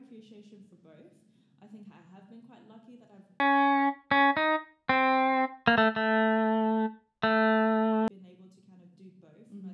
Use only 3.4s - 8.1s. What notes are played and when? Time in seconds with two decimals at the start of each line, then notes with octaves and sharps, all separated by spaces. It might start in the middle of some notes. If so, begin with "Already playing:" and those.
Already playing: C#4
4.11 C#4
4.37 D#4
4.89 C4
5.67 A#3
5.78 A3
5.96 A3
7.23 A3